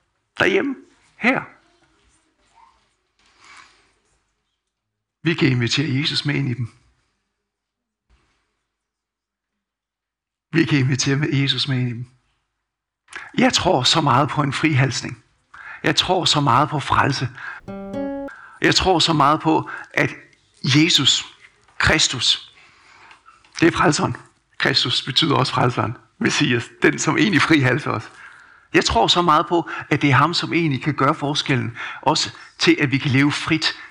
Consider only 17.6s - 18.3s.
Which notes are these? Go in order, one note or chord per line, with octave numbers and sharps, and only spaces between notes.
G3
C#4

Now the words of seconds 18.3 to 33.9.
Jeg tror så meget på, at Jesus, Kristus, det er frelseren. Kristus betyder også frelseren. Messias, den som egentlig frihalser os. Jeg tror så meget på, at det er ham, som egentlig kan gøre forskellen. Også til, at vi kan leve frit